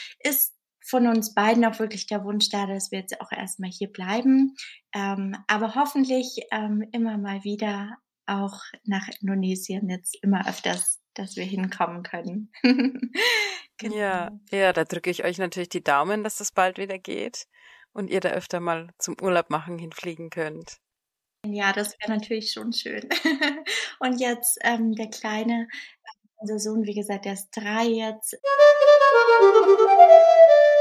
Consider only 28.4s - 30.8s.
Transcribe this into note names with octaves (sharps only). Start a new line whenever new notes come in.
C#5
D5
C#5
D5
C#5
A#4
A#4
G4
A4
F4
G4
A4
G5
F5
E5
D5